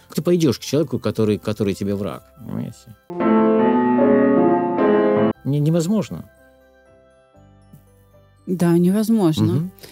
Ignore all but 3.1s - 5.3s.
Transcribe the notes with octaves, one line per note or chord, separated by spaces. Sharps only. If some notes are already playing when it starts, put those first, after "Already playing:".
Already playing: F3
A3 C4 E4 A4
B2
G#3 C#4
F3
G#3 C4 E4
A2